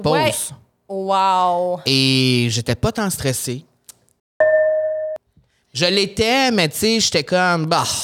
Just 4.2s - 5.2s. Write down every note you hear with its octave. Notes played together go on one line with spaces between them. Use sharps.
D#5